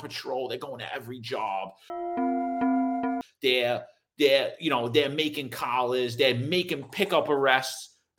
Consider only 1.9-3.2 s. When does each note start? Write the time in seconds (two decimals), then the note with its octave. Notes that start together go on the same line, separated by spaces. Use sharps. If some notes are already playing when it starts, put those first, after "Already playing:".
Already playing: F4 F5
2.17 C4
2.61 C4
3.03 C4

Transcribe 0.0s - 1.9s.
patrol. They're going to every job.